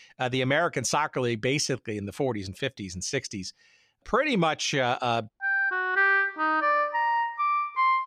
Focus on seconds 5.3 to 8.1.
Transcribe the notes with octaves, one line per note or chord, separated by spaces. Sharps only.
G5
F#4
G4
D#4
D5
A#5
D6
C6